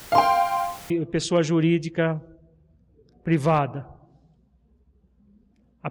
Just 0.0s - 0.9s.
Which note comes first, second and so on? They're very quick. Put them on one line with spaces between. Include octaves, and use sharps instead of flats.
F5 C6 G5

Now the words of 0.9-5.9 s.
pessoa jurídica privada. A